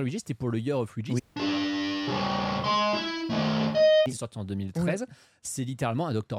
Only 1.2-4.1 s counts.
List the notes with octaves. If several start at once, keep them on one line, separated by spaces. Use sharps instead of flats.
D4 G4
C#3 G3
G#3 C6
E4
D#3 A3
D#5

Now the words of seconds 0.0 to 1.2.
Luigi, c'était pour le Year of Luigi, Oui.